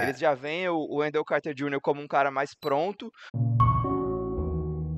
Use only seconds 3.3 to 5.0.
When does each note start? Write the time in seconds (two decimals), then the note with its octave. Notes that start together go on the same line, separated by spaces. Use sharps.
3.34 A#2 C#3
3.60 B1 E2 C#6
3.84 A1 C#4 F#4
4.37 D#2 D#3 E3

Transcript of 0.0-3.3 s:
Eles já veem o, o Wendell Carter Jr. como um cara mais pronto,